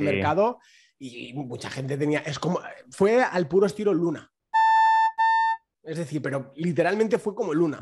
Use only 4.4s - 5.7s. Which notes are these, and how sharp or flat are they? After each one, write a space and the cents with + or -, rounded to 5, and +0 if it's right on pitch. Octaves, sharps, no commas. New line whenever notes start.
A5 +20
A5 +35